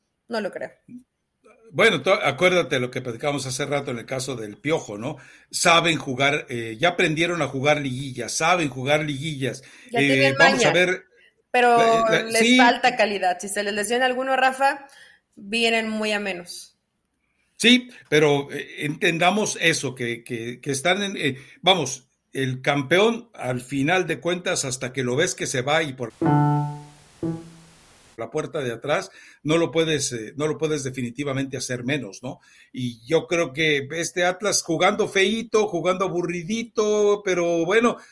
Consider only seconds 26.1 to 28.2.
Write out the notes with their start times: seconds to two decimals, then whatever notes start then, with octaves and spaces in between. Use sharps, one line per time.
26.22 E3
26.25 D3
27.23 E3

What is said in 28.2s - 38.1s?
la puerta de atrás, no lo puedes, eh, no lo puedes definitivamente hacer menos, ¿no? Y yo creo que este Atlas jugando feíto, jugando aburridito, pero bueno,